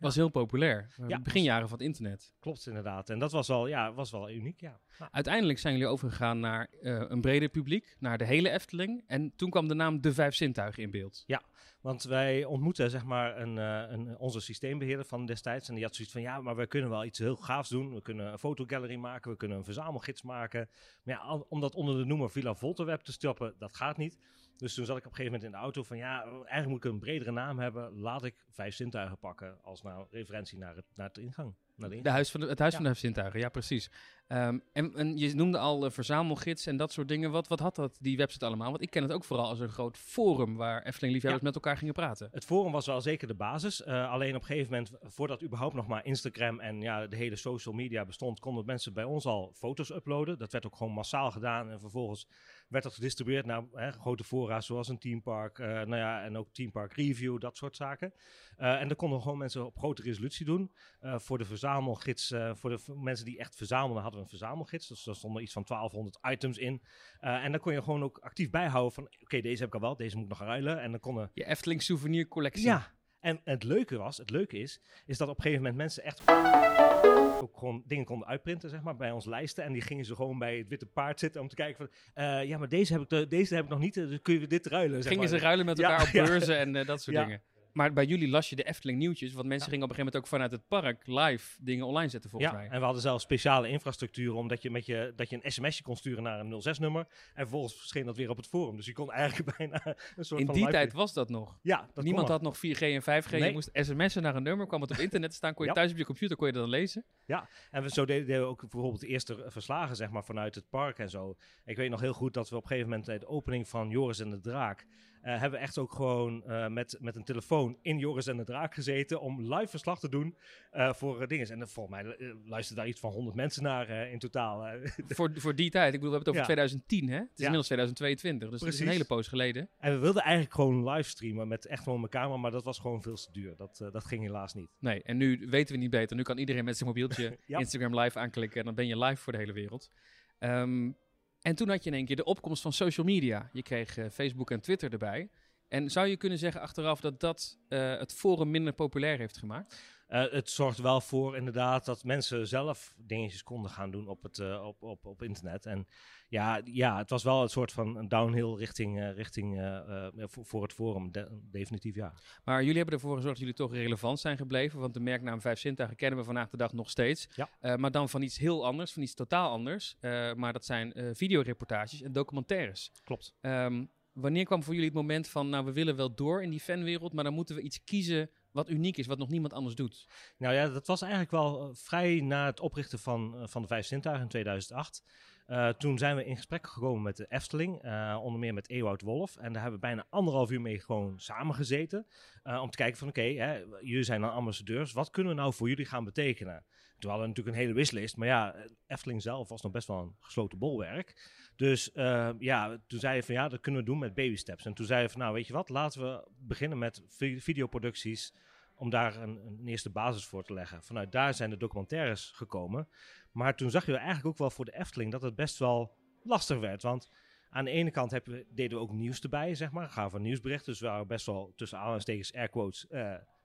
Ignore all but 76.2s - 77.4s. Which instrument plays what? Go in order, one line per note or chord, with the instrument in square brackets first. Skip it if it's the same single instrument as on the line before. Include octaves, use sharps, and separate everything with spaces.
[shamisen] E3 [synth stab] E5
[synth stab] F#5
[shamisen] D3
[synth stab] E5
E5
[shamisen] D3 [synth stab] D5
[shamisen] F#3
[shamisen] B3 [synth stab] G#4
[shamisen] C#4